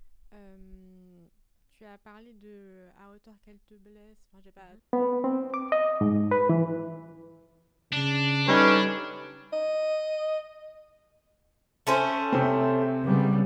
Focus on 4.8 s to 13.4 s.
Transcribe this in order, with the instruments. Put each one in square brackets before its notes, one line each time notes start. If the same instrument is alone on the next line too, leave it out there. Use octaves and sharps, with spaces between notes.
[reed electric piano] B3
C4
D6
D#5
G#2
B4
E3
[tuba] C#3 [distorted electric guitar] D4
[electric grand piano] G3 D#4 A4 [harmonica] C#4 B4
[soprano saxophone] D#5
[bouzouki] A3 C#4 C5
[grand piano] C3 C4
[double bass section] C#3 G3 B3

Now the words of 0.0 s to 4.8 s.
Euh, tu as parlé de à hauteur qu'elle te blesse. Enfin, j'ai pas mhm.